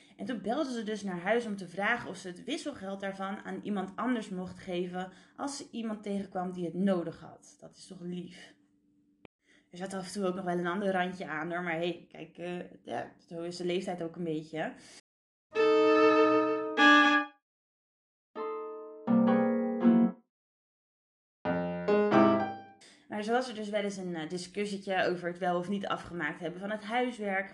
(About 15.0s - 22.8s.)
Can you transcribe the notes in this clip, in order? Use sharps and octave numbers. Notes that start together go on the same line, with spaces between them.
D#4 A4
D4 G#5
D#4 A4 C6
C3 G3 A#3 B3
G#4 A#4 B4 G5 C#6
F3 F#3 A#3 B3 E4
F2
G#3
G#2 C3 E4 G#4 G5 D6
G5